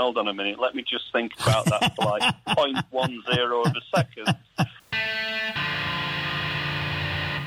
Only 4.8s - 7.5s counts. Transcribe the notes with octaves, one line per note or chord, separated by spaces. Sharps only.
A3
D3 F3